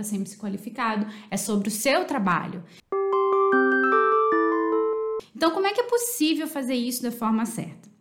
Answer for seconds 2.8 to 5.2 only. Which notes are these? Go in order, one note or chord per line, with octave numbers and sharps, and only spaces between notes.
G4
G4 C6
G4 D6
C4 G6
G4 G6
E6
A4 D6
A4 D6
E4 A6
A4 C6
A4
A4